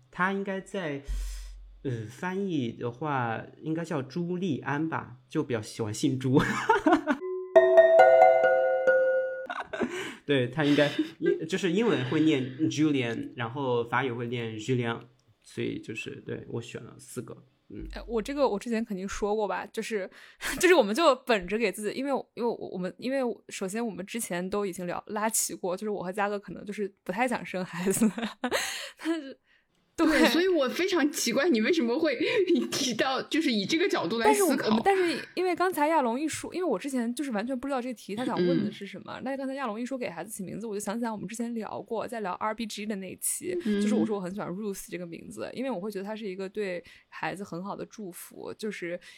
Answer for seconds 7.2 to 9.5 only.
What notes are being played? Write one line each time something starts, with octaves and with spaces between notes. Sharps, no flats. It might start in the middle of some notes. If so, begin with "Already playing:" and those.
Already playing: F#4
F#4 E5
E5
C5 F#5
F#5
C5
C5